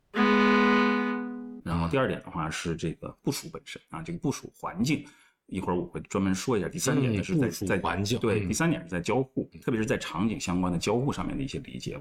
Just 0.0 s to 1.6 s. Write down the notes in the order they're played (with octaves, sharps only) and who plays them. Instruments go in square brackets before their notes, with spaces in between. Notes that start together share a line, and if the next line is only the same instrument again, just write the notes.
[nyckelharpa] G#3 B3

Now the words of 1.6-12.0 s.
然后第二点的话是这个部署本身啊，这个部署环境。一会儿我会专门说一下。第三点呢是在在环境，对，第三点是在交互，特别是在场景相关的交互上面的一些理解。